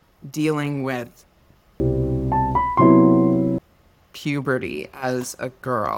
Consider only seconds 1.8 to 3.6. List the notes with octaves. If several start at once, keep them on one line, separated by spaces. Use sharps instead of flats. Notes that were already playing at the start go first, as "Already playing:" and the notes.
Already playing: C2 B2 G3 C4 E4
A5
B5
C3 F#3 B3 E4 C6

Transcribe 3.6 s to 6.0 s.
puberty as a girl.